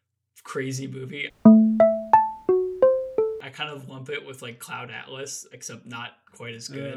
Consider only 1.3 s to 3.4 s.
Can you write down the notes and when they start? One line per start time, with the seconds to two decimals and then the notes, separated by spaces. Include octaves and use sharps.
1.45 A3
1.80 E5
2.13 A5
2.49 F#4
2.82 C5
3.18 A4